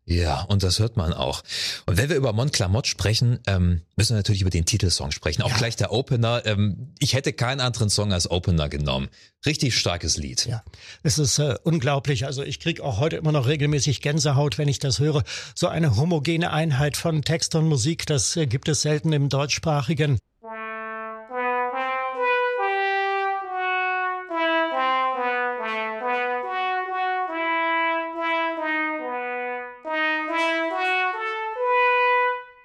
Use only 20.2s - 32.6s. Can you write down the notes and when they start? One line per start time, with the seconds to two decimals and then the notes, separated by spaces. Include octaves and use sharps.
20.44 A3
21.29 B3
21.72 C4
22.15 B4
22.58 G4
23.43 F#4
24.30 E4
24.72 C4
25.15 B3
25.58 A3
26.01 B3
26.43 F#4
26.86 F#4
27.29 E4
28.14 E4
28.57 D#4
28.99 B3
29.85 D#4
30.28 E4
30.71 F#4
31.13 A4
31.56 B4